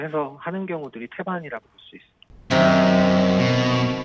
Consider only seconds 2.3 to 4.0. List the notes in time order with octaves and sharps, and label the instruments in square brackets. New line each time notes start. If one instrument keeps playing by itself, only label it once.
[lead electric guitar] F#2 [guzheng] C3 D#3 D#4
[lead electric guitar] B2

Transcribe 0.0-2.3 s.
해서 하는 경우들이 태반이라고 볼수 있습니다.